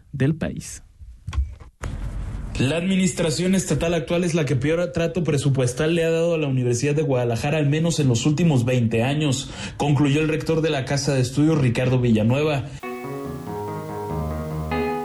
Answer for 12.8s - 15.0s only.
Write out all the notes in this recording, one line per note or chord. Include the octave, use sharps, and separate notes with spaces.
B3 F#4
C#3
E2
G#2
D#3
G#2
D#2
D#3
D#2
B3 G#4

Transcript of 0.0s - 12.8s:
del país. La administración estatal actual es la que peor trato presupuestal le ha dado a la Universidad de Guadalajara, al menos en los últimos 20 años, concluyó el rector de la Casa de Estudios, Ricardo Villanueva,